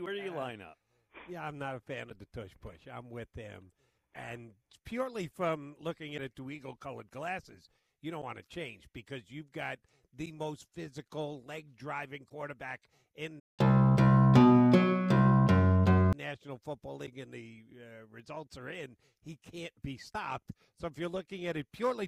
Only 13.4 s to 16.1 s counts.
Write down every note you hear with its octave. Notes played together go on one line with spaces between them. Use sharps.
C2
C2
B2
F#3
C2
F#2
F#2